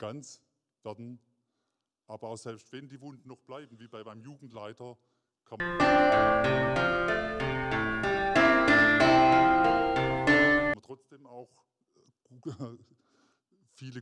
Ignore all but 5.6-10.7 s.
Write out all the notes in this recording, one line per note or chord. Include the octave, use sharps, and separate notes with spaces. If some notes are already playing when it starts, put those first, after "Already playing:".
Already playing: F3
C4 D4
A2
C3
F3
A3
C3
A2
G3
A#3 C4 E4
A2 D4
C3 C4 E4
F3
A#3
C3
D3 D4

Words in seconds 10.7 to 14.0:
man trotzdem auch äh, viele